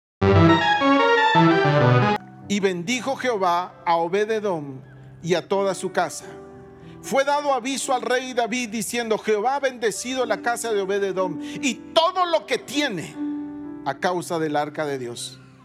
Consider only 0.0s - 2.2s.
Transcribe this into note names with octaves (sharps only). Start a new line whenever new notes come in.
G2
E3
A#5
G#5
C#4
A#4
A5
E3
G4
D3
B2
G#3